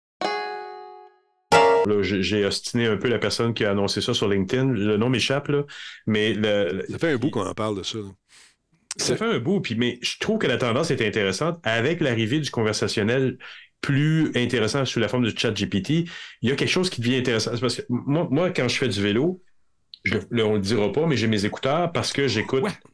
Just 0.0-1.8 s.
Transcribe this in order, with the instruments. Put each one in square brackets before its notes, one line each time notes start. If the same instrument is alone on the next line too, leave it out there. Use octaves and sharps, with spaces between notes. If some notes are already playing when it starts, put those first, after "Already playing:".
[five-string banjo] F#4 G#4
[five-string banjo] C#4 D5 [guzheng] A#4 E5 F5